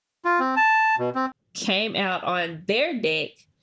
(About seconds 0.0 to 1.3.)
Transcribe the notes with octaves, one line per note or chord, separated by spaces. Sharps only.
F4
C4
A5
B2
C4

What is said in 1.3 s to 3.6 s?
came out on their deck